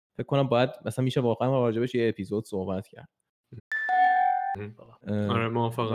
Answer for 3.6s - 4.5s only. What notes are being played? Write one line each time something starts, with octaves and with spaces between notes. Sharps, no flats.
A6
F#5
G5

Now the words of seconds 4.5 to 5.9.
آره موافقم.